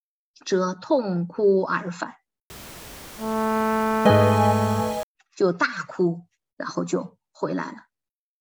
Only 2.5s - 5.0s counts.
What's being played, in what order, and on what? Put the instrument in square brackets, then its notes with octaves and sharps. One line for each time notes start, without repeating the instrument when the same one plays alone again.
[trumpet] A3
[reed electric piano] G#2 G#3 [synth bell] B4 D#5 G#5